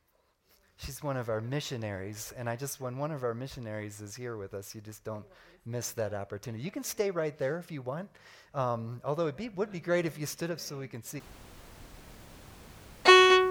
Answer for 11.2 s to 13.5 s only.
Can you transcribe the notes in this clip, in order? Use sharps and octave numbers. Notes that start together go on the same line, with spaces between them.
F#4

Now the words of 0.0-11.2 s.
She's one of our missionaries, and I just when one of our missionaries is here with us, you just don't miss that opportunity. You can stay right there if you want, um, although it be, would be great if you stood up so we can see